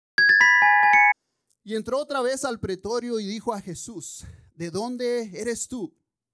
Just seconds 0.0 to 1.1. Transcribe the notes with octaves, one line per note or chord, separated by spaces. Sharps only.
G#6
A6
B5 B6
G#5
G#5
C#7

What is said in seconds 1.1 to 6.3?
Y entró otra vez al pretorio y dijo a Jesús, ¿de dónde eres tú?